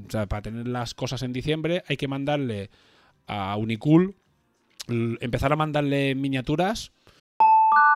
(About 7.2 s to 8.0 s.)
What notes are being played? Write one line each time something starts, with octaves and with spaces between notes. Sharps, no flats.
A5
D6 F#6